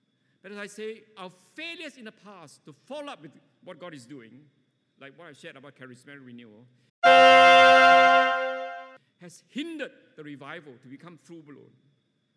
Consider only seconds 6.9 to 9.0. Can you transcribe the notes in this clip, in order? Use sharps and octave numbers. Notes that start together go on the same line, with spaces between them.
C4 C5 F5